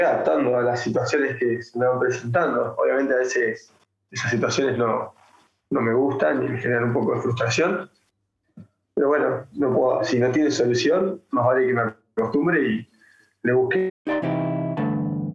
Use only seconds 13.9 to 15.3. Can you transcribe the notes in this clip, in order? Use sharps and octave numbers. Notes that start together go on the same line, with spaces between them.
D#4 G4 D5 A#5 C6
C3 E3 D#4 E4 G4
E2 G2 D3 A3 B4 A5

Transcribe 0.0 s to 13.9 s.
adaptando a las situaciones que se me van presentando. Obviamente a veces esas situaciones no, me gustan y me generan un poco de frustración, pero bueno, no puedo, si no tiene solución, más vale que me acostumbre y le busque